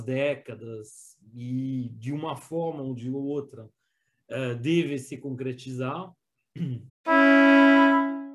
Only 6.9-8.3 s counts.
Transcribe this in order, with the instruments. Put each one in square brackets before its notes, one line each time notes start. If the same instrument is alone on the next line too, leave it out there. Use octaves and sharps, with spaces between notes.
[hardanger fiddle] C#4 [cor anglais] E4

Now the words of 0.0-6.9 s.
décadas e de uma forma ou de outra uh, deve se concretizar.